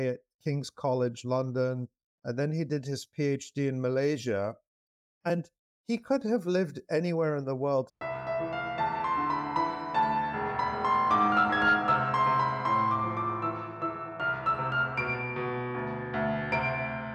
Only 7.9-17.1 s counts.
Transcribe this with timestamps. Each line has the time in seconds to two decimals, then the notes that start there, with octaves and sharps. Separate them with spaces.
8.01 C2 E5
8.27 E5
8.39 E3
8.53 F5
8.78 E2 A5
9.04 C6
9.17 D3
9.30 B5
9.56 E3 B5
9.94 D2 A5
10.33 E1
10.59 B5
10.72 E1
10.85 C6
11.11 G#2 D6
11.32 F6
11.37 E6
11.49 G#2 G#6
11.62 F6
11.88 C3 E6
12.14 C6
12.26 C3
12.39 B5
12.65 A2 C6
12.91 D6
13.04 F3
13.17 D6
13.42 E3 E6
13.81 E3 E6
14.20 C2 F6
14.46 E6
14.59 C3
14.72 F6
14.97 B2 D7
15.36 B2
15.74 D2
16.14 D2
16.52 C3 D7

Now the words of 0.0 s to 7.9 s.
at King's College London, and then he did his PhD in Malaysia. And he could have lived anywhere in the world.